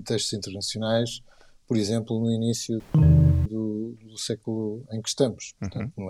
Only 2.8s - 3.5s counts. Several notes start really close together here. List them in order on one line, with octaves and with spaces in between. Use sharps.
D#3 C3 E2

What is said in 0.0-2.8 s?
textos internacionais, por exemplo, no início